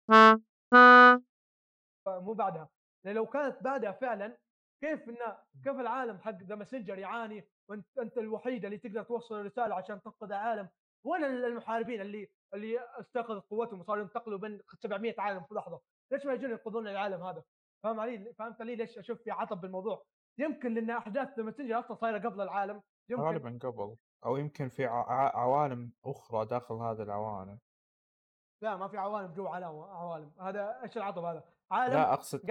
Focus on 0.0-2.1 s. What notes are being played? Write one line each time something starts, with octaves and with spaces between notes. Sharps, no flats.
A3
B3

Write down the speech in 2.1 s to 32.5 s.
مو بعدها. لأن لو كانت بعدها فعلا كيف ان كيف العالم حق The Messenger يعاني؟ وأنت أنت الوحيد اللي تقدر توصل الرسالة عشان تنقذ العالم. وين المحاربين اللي اللي استيقظت قوتهم وصاروا ينتقلوا بين 700 عالم في لحظة؟ ليش ما يجون ينقذون العالم هذا؟ فاهم علي؟ فهمت علي ليش أشوف في عطب بالموضوع؟ يمكن لأن أحداث ذا أصلا صايرة قبل العالم يمكن غالبا قبل. أو يمكن في عوالم أخرى داخل هذه العوالم. لا ما في عوالم جو عالم عوالم. هذا إيش العطب هذا؟ عالم لا أقصد